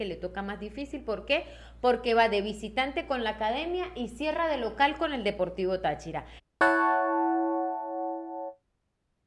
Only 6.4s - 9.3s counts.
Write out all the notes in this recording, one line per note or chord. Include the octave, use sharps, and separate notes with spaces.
E4 C#5 F#5 A5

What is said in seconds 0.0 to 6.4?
le toca más difícil. ¿Por qué? Porque va de visitante con la Academia y cierra de local con el Deportivo Táchira.